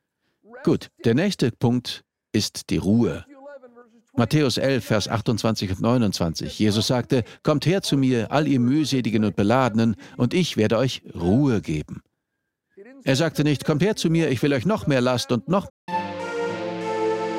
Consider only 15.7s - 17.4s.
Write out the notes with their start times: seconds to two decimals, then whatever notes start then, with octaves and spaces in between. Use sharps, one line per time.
15.88 G2 F3 A5
16.20 A#4
16.49 A2 F3
16.81 A4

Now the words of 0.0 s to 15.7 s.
Gut, der nächste Punkt ist die Ruhe. Matthäus 11, Vers 28 und 29. Jesus sagte, Kommt her zu mir, all ihr mühseligen und beladenen, und ich werde euch Ruhe geben. Er sagte nicht, Kommt her zu mir, ich will euch noch mehr Last und noch